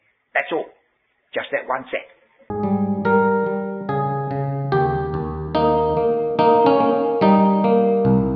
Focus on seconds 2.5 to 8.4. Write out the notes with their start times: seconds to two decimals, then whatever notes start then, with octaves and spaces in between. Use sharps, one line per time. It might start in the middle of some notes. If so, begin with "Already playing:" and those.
Already playing: G#2 G#4
2.63 G3
3.05 G3 A#4
3.46 G3
3.89 C#3 G#4
4.31 C#3
4.72 D#2 G4
5.14 D#2
5.55 A#3 D#4
5.97 A#3
6.39 A#3 D#4
6.66 C#4
6.80 A#3
7.21 G3 D#4
7.64 A#3
8.05 C2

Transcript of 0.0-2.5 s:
That's all. Just that one set.